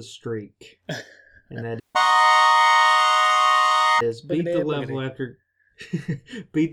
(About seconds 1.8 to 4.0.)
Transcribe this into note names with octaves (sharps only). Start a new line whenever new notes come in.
D#5 F#5 A#5 C6 C#6